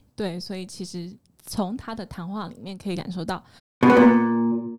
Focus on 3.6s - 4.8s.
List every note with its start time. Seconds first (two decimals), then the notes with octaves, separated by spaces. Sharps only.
3.83 B2
3.90 B3
3.97 A#2